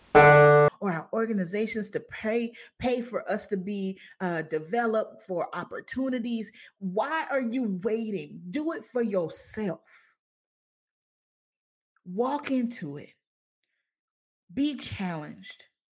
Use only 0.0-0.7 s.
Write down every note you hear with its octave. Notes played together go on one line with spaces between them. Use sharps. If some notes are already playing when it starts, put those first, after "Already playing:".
D3